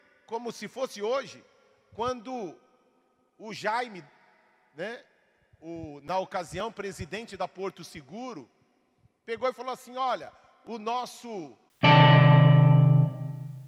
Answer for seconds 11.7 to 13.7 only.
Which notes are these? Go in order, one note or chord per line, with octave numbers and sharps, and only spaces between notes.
C3 D#3 D5 A5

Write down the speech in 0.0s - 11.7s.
como se fosse hoje, quando o Jaime, né, o, na ocasião presidente da Porto Seguro, pegou e falou assim: olha, o nosso